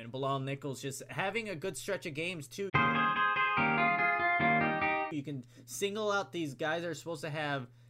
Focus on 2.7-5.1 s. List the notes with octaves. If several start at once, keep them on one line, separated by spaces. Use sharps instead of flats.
D#3 G3 A#3 C#4 G#4 C5
G#4 C5
G#4 C5
G#4 C5
D#3 G3 A#3 C#4 G4 A#4
F4 G#4
F4 G#4
F4
D#3 G3 A#3 C#4 F4
D#4 G4
D#4 G4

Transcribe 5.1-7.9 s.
You can single out these guys that are supposed to have